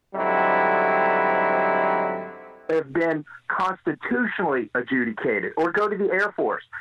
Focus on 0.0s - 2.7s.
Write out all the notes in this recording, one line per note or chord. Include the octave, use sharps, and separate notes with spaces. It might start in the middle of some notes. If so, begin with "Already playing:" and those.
G#2 D3 F#3 G3 C4 E4